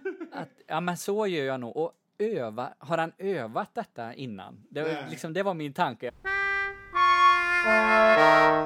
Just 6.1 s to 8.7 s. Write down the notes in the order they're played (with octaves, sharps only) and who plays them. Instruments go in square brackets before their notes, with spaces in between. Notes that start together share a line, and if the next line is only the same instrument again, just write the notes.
[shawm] G4
[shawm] F4 [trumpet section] C#6
[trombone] A3 [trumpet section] A4 C#5 E5
[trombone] D#3 [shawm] A#4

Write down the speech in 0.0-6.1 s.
att ja, men så gör jag nog och öva. Har han övat detta innan? Det, var- liksom, det var min tanke.